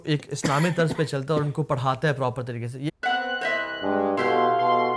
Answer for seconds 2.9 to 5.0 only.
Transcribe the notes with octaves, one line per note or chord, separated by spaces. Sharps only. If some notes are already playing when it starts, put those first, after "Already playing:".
B3 C4 E5 F#5 F#6
C2 E3 C5 D#5 E5
G2 G#3
B2 E4 G4 A4 B4 F5 C6
B2 C6